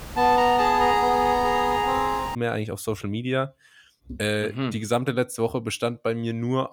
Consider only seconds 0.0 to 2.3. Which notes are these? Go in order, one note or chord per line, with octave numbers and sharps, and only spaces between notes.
B3 A5
A#5
G#4 A5
A#5
B3
G#4
C4